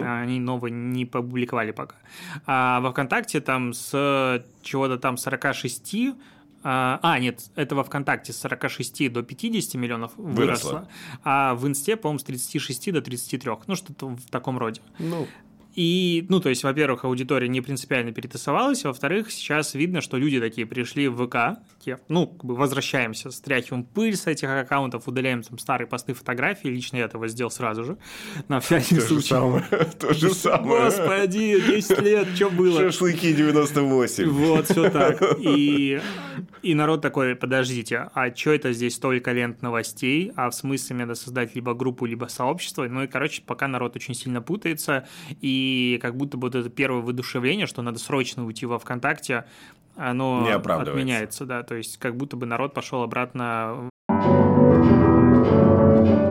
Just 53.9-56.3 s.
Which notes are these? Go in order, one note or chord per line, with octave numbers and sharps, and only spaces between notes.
G2
D3 F#3 B3
G2
D3 F#3 B3
E2
B2 G3
E2
B2 G3
G1
F#2 D3 A3
G1
F#2 D3 A3
A2
G3 D4